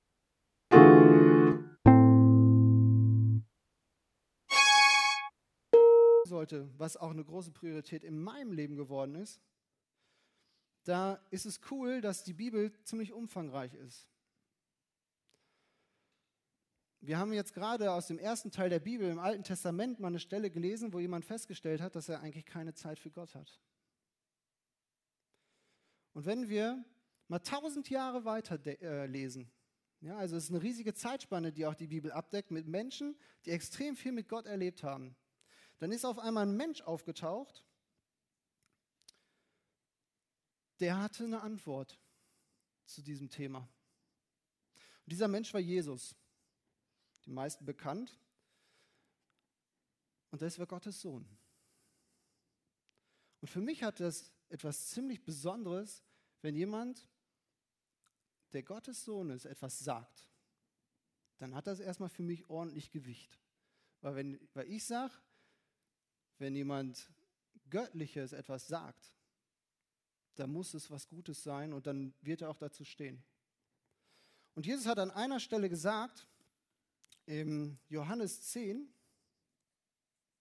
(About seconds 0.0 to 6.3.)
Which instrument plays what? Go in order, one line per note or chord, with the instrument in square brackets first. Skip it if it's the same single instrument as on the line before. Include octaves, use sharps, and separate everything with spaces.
[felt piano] D3 E3 A3 F4 F#4 G#4
[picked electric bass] A2 C4
[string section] G#5 C#6
[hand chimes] A#4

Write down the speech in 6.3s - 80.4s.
sollte, was auch eine große Priorität in meinem Leben geworden ist, da ist es cool, dass die Bibel ziemlich umfangreich ist. Wir haben jetzt gerade aus dem ersten Teil der Bibel im Alten Testament mal eine Stelle gelesen, wo jemand festgestellt hat, dass er eigentlich keine Zeit für Gott hat. Und wenn wir mal tausend Jahre weiter äh, lesen, ja, also es ist eine riesige Zeitspanne, die auch die Bibel abdeckt mit Menschen, die extrem viel mit Gott erlebt haben. Dann ist auf einmal ein Mensch aufgetaucht, der hatte eine Antwort zu diesem Thema. Und dieser Mensch war Jesus, die meisten bekannt. Und das war Gottes Sohn. Und für mich hat das etwas ziemlich Besonderes, wenn jemand der Gottes Sohn ist, etwas sagt, dann hat das erstmal für mich ordentlich Gewicht. Weil, wenn, weil ich sage, wenn jemand Göttliches etwas sagt, dann muss es was Gutes sein und dann wird er auch dazu stehen. Und Jesus hat an einer Stelle gesagt, im Johannes 10,